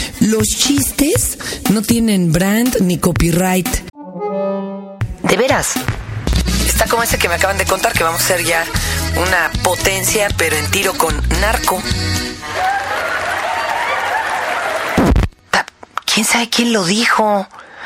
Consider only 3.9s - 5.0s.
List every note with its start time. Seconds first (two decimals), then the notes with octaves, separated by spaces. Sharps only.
3.96 D4
4.04 F#3
4.12 F3
4.19 G#4
4.27 G3